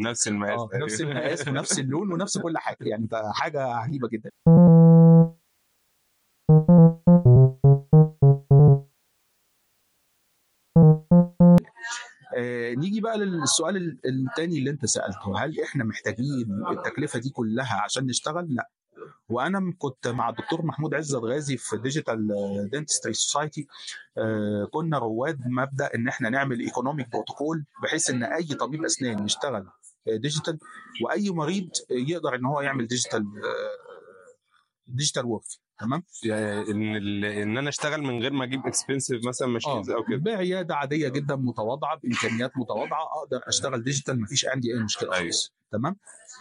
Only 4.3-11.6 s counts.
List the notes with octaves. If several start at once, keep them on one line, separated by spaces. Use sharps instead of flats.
E3
F3
E3
D#3
F3
E3
F3
B2
C3
C#3
D#3
C#3
C#3
D3
C#3
E3
D#3
F3
F3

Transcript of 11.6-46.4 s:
يعني. آه نيجي بقى للسؤال الثاني اللي أنت سألته. هل إحنا محتاجين التكلفة دي كلها عشان نشتغل؟ لأ. وأنا كنت مع الدكتور محمود عزت غازي في Digital Dentistry Society كنا رواد مبدأ إن إحنا نعمل economic protocol بحيث إن أي طبيب أسنان يشتغل digital وأي مريض يقدر إن هو يعمل digital digital work تمام؟ يعني إن إن أنا أشتغل من غير ما أجيب expensive مثلا machines أو كده. بعيادة عادية جدا متواضعة بإمكانيات متواضعة أقدر أشتغل digital مفيش عندي أي مشكلة أيوة. خالص. تمام؟